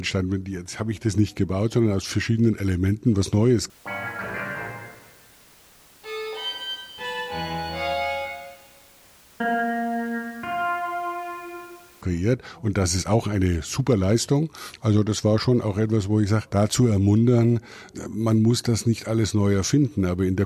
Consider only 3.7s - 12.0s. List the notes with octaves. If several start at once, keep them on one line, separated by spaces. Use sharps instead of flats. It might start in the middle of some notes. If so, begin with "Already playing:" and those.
G2 A#2 C#4 F#5
A#3 E4 G#5
A1 E2 B2 F#3 G3
C#3 G3 G#3 D4
A1 A#2 C5
A4 D#6
B5 G6
B4 A5 B5
E2 E3 G#3 B4 G#5 F#6
C#5 F5 F#5 G#5 D#6
A#3
F4